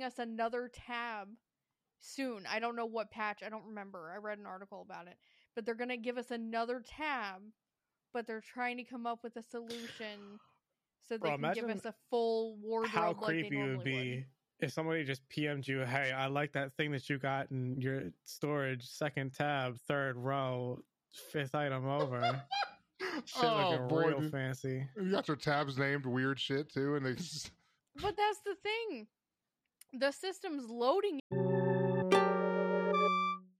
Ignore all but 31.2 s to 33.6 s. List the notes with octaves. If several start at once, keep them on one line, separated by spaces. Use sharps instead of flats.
C3 F#3 G4 A5
G4 G#4 A#4 D5 A5
D6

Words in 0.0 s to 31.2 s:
us another tab soon. I don't know what patch. I don't remember. I read an article about it, but they're gonna give us another tab. But they're trying to come up with a solution so they Bro, can give us a full wardrobe. How like creepy it would normally be if somebody just PM'd you, "Hey, I like that thing that you got in your storage, second tab, third row, fifth item over." Shit oh looking boy, real dude. fancy. you got your tabs named weird shit too, and they just, But that's the thing. The system's loading